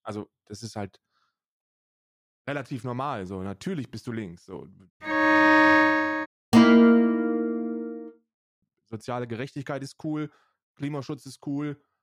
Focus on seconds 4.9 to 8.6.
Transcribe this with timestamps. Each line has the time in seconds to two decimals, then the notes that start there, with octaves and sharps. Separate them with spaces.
5.06 D#4 C#5
6.53 A#3 D#4 E4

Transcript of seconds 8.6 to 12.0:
soziale Gerechtigkeit ist cool, Klimaschutz ist cool,